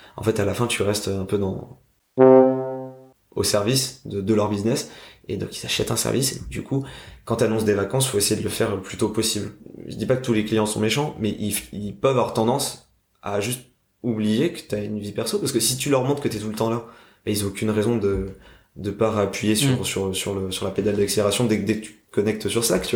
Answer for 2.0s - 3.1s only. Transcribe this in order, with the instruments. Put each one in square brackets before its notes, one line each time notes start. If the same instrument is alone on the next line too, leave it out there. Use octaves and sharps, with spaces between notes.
[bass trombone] C3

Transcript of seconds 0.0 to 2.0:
En fait, à la fin, tu restes un peu dans